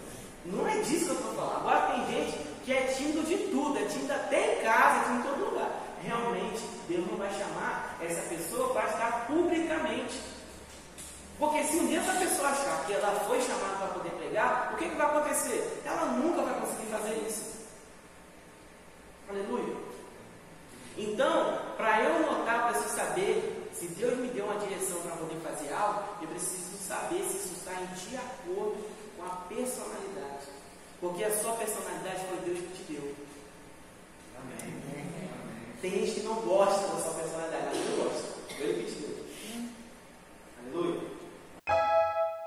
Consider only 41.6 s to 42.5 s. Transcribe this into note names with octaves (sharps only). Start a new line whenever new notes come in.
E5 G#5 D#7